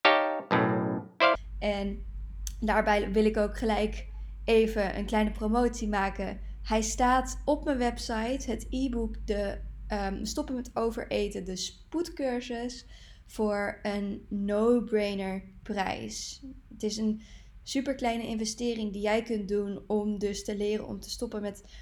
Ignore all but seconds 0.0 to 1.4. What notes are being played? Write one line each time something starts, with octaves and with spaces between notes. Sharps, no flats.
D#4 G4 C#5 F5 A5
B1 F#2 A2
E4 C5 D5 F5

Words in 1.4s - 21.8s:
En daarbij wil ik ook gelijk even een kleine promotie maken. Hij staat op mijn website, het e-book de ehm, Stoppen met overeten, de spoedcursus, voor een no-brainer prijs. Het is een super kleine investering die jij kunt doen om dus te leren om te stoppen met